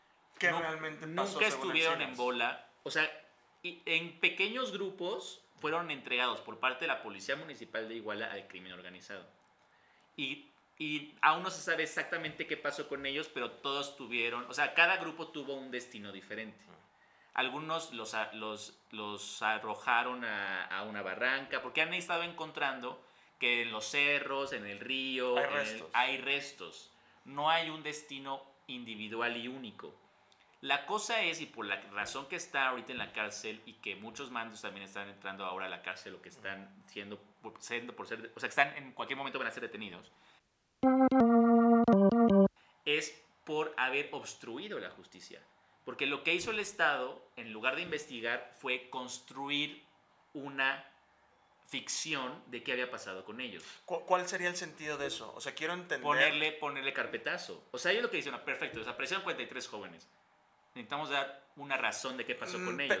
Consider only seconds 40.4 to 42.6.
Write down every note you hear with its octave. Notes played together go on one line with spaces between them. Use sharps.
C4
C4
A#3
A#3
G3
A#3
G3